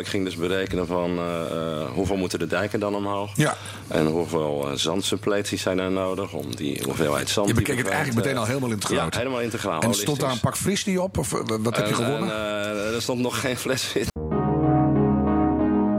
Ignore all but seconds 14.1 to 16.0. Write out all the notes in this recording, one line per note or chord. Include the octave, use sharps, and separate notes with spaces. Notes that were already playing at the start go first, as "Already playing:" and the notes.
D#2
C#3 G#3 D#4 F#4
D#2
C#3 G#3 D#4 F#4
D#2
C#3 G#3 D#4 F#4
D#2
C#3 G#3 D#4 F#4
B2
G#3 D#4
B2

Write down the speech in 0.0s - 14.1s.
Ik ging dus berekenen van eh, eh, hoeveel moeten de dijken dan omhoog. Ja. En hoeveel uh, zandsuppleties zijn er nodig om die hoeveelheid zand... Je bekeek het eigenlijk meteen al helemaal integraal. Ja, helemaal integraal. En stond daar een pak fristie op? Of wat heb je En- gewonnen? En, er stond nog geen fles in.